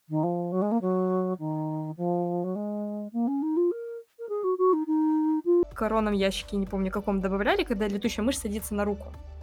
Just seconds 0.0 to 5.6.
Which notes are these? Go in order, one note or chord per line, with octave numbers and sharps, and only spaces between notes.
D#3
F3
F#3
G#3
A#3
F#3
D#3
F3
F#3
G#3
A#3
C#4
D#4
F4
A#4
A#4
G#4
F#4
F#4
D#4
D#4
F4